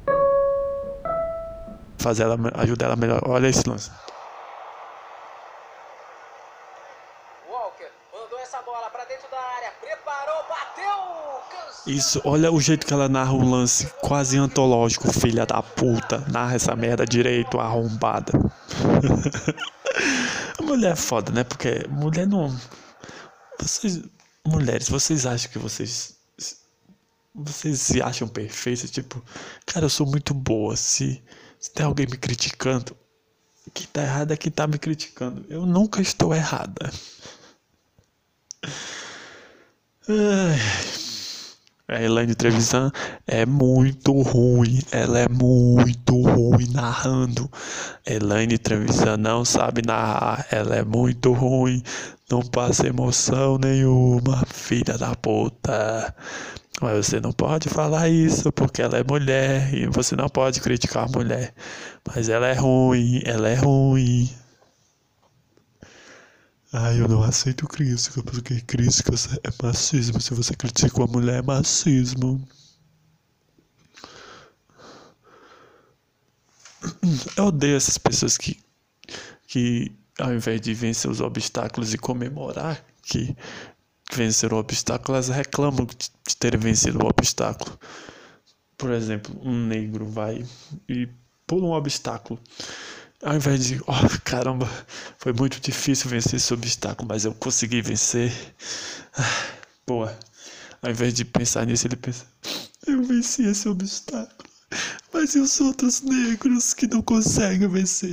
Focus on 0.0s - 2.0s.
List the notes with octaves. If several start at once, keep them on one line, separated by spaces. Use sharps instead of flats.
C#5
E5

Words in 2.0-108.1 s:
fazer ela, ajudar ela melhor. Olha esse lance. Walker mandou essa bola para dentro da área, preparou, bateu, Isso, olha o jeito que ela narra o lance, quase antológico, filha da puta. Narra essa merda direito, arrombada. a mulher é foda, né? Porque mulher não. Vocês, mulheres, vocês acham que vocês vocês se acham perfeitos, tipo, cara, eu sou muito boa. Se, se tem alguém me criticando, que tá errado é quem tá me criticando. Eu nunca estou errada. A Elaine Trevisan é muito ruim, ela é muito ruim narrando. Elaine Trevisan não sabe narrar, ela é muito ruim, não passa emoção nenhuma, filha da puta. Mas você não pode falar isso porque ela é mulher e você não pode criticar a mulher. Mas ela é ruim, ela é ruim. Ai, eu não aceito crítica, porque crítica é machismo. Se você critica uma mulher, é machismo. Eu odeio essas pessoas que, que ao invés de vencer os obstáculos e comemorar que venceram o obstáculo, elas reclamam de terem vencido o obstáculo. Por exemplo, um negro vai e pula um obstáculo. Ao invés de, oh caramba, foi muito difícil vencer esse obstáculo, mas eu consegui vencer. Pô, ao invés de pensar nisso, ele pensa, eu venci esse obstáculo. Mas e os outros negros que não conseguem vencer